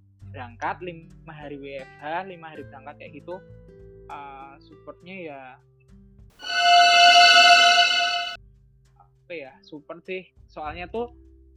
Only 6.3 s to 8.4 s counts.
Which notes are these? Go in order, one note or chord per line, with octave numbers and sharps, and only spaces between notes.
F5 E6 F#6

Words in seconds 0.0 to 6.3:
berangkat lima hari WFH lima hari berangkat kayak gitu uh, supportnya ya